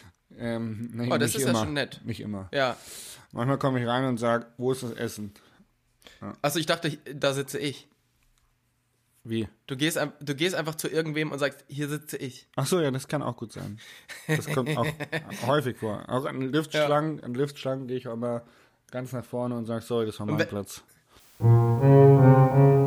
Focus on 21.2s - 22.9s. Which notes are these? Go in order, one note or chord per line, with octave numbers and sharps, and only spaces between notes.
A#2
C#3
C3
C#3